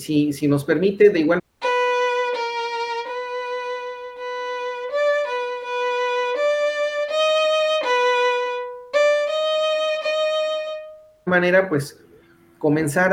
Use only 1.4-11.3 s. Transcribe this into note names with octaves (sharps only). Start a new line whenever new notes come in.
B4
A#4
B4
B4
D5
B4
B4
D5
D#5
B4
D5
D#5
D#5